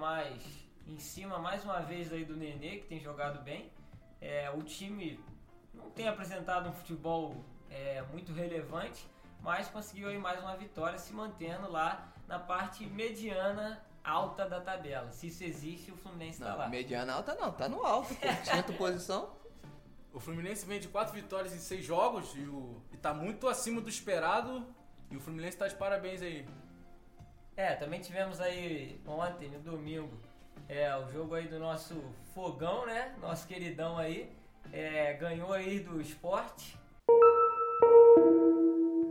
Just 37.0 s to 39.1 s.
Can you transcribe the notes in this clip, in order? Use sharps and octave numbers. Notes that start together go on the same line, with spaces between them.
A#4
E6
A#4
E4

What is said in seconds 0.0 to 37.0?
Mas em cima mais uma vez aí do Nenê, que tem jogado bem. É, o time não tem apresentado um futebol é, muito relevante, mas conseguiu aí mais uma vitória, se mantendo lá na parte mediana alta da tabela. Se isso existe, o Fluminense está lá. mediana alta não, tá no alto. Quinta posição. O Fluminense vem de 4 vitórias em 6 jogos e, o, e tá muito acima do esperado, e o Fluminense tá de parabéns aí. É, também tivemos aí ontem, no domingo, é, o jogo aí do nosso Fogão, né? Nosso queridão aí. É, ganhou aí do esporte.